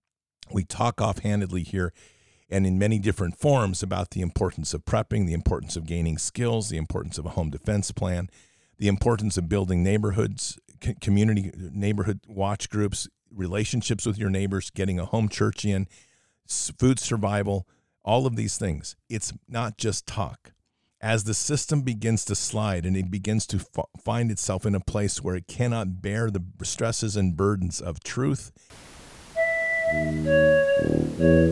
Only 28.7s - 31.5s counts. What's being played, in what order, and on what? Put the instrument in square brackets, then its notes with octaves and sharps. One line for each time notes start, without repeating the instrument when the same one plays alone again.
[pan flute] E5
[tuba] D#2
[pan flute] C#5
[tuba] D#1
[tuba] E2 [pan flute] C#5